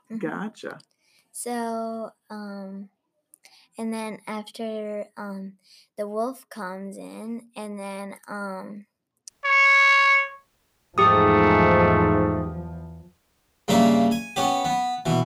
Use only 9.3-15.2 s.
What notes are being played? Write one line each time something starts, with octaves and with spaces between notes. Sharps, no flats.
C#5
E2 G#2 F3 A3 G4 D#6
G2 C#3 A#3 D4 E5
G#5
B3 C#4 G4
B3
B2 E3